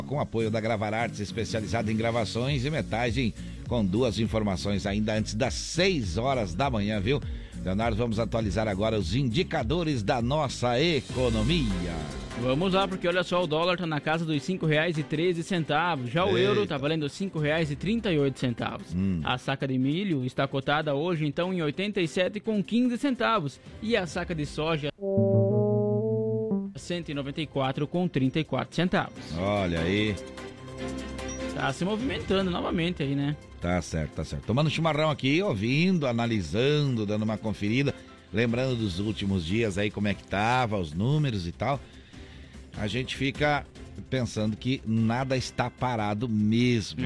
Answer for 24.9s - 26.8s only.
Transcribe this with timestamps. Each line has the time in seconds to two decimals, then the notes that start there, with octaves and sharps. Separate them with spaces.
25.01 G3
25.17 A2 A3
25.34 A2 A3
25.50 A#2 G#3 A#3
26.01 A3
26.51 G3